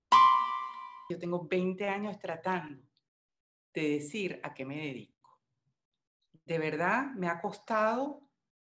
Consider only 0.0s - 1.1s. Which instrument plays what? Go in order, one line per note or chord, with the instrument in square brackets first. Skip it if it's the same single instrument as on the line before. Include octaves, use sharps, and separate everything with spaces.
[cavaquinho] B5 C6 D6